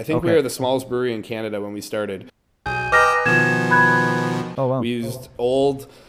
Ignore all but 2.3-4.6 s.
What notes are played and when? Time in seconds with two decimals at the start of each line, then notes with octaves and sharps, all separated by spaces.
2.66 B1 G#4 G#5 G6
2.92 B4 D#5 G5 G#5 A#5 D6 F6 A#6
3.25 B2 D#3 F3 G#6 E7
3.71 B5 F#6 G#6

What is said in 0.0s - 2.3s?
I think we Okay. were the smallest brewery in Canada when we started.